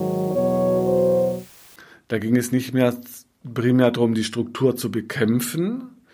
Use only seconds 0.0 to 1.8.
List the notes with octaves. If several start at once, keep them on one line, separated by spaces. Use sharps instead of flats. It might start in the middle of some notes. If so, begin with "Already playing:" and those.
Already playing: G#2 D#3 F#3
E2 B2 F#3 C#5
C5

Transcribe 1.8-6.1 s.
da ging es nicht mehr primär darum, die Struktur zu bekämpfen,